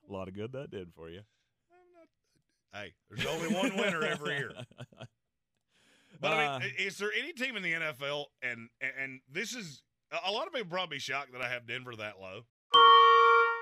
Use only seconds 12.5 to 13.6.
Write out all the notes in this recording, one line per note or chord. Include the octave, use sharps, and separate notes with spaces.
A#4 C#6 D6 G7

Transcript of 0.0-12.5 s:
A lot of good that did for you. Hey, there's only one winner every year. But I Uh, mean, is there any team in the NFL, and and this is a lot of people probably shocked that I have Denver that low.